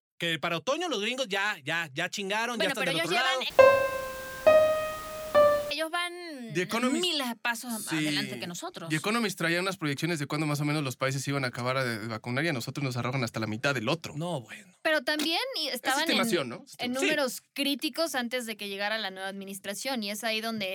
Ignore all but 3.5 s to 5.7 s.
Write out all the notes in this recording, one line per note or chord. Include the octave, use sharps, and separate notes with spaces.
C5
D#5
D5